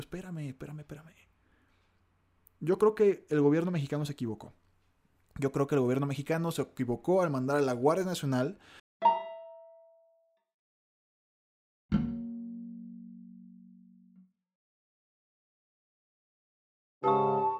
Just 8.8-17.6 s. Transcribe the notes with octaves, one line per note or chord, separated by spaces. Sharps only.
E5 A#5
F#3 A#3
G#2 C#3 G4 A5 C#6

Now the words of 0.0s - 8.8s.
Espérame, espérame, espérame. Yo creo que el gobierno mexicano se equivocó. Yo creo que el gobierno mexicano se equivocó al mandar a la Guardia Nacional